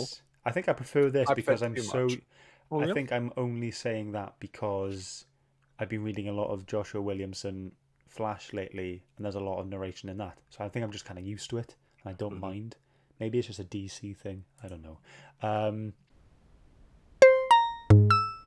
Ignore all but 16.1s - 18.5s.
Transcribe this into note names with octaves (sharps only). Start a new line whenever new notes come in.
C5
A#5
G#2
E6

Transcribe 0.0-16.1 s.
this. I think I prefer this I because prefer I'm so. much. Oh, I think I'm only saying that because I've been reading a lot of Joshua Williamson Flash lately, and there's a lot of narration in that. So I think I'm just kind of used to it. And I don't Mm-hmm. mind. Maybe it's just a DC thing. I don't know. Um,